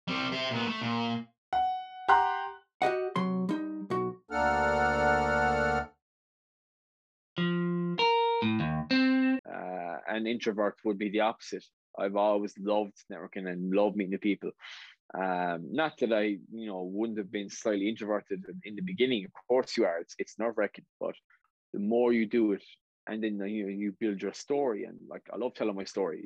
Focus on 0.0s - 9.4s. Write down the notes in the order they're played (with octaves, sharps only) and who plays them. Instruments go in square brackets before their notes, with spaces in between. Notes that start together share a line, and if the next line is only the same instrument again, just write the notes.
[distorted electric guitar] G3 C4
C5 E5
A#2 B3
A3
A#2
[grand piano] F#5
G4 F#5 A#5 C6 F#6
[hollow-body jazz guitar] F#4 G4 D#5 F#5
C3 F#3 C6
G3 D#4
B1 F#4
[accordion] D2 A#3 D4 A4 F#5 F6
[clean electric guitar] F3
A#4
A2
D#2
C4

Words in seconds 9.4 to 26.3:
Uh, an introvert would be the opposite. I've always loved networking and loved meeting the people. Um, not that I, you know, wouldn't have been slightly introverted in the beginning. Of course, you are. It's it's nerve wracking, but the more you do it, and then you you build your story and like I love telling my story.